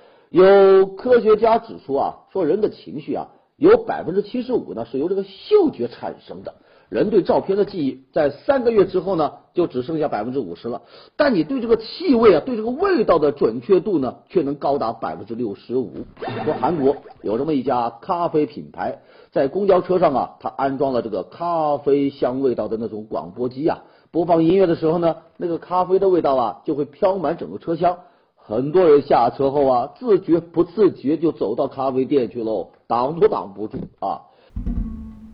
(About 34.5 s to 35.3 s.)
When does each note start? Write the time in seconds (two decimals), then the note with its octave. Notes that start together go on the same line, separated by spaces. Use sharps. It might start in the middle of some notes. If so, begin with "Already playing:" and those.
34.56 B3
34.66 A#3
34.76 A3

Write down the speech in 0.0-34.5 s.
有科学家指出啊，说人的情绪啊，有百分之七十五呢是由这个嗅觉产生的。人对照片的记忆，在三个月之后呢，就只剩下百分之五十了。但你对这个气味啊，对这个味道的准确度呢，却能高达百分之六十五。说韩国有这么一家咖啡品牌，在公交车上啊，它安装了这个咖啡香味道的那种广播机啊，播放音乐的时候呢，那个咖啡的味道啊，就会飘满整个车厢。很多人下车后啊，自觉不自觉就走到咖啡店去喽，挡都挡不住啊。